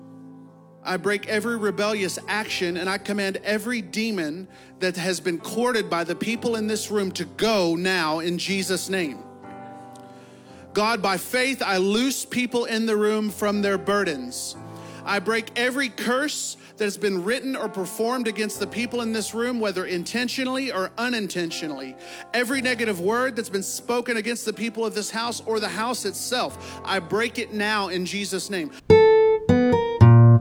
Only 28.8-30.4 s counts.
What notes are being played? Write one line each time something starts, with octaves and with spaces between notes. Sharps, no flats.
A4
B3
A#4
A#2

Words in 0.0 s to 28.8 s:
I break every rebellious action and I command every demon that has been courted by the people in this room to go now in Jesus' name. God, by faith, I loose people in the room from their burdens. I break every curse that has been written or performed against the people in this room, whether intentionally or unintentionally. Every negative word that's been spoken against the people of this house or the house itself, I break it now in Jesus' name.